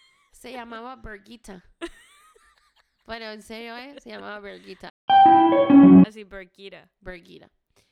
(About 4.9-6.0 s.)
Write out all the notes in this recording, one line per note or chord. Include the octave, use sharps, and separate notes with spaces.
G5
E4
C#5
C#4
F#3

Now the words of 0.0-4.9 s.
se llamaba Bergita. Bueno, en serio, ¿eh? Se llamaba Bergita.